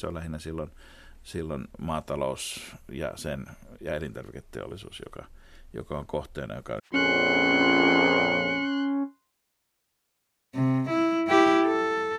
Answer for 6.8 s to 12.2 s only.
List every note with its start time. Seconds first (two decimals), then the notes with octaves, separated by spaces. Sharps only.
6.94 A#1 F2 C#4 C6 F#6 C#7
10.55 C3
10.90 E4
11.27 E4 G4
11.64 A4